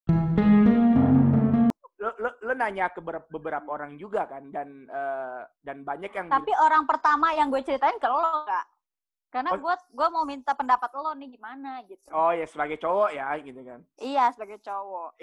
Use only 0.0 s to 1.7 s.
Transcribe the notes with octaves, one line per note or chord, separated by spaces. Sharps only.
E3
G#3
A#3
F#2 C#3 C4
A#3
A3
A#3